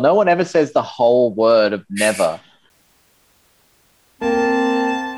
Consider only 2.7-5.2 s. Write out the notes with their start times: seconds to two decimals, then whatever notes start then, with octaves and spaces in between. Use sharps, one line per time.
4.21 A#3 C4 A5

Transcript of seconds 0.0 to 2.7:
No one ever says the whole word of never.